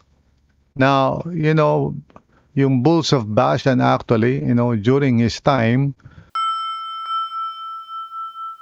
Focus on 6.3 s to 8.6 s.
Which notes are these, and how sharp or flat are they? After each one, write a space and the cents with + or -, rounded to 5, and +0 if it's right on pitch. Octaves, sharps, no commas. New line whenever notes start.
E6 +10
E6 +15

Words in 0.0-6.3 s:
Now, you know, yung bulls of Bashan actually, you know, during his time,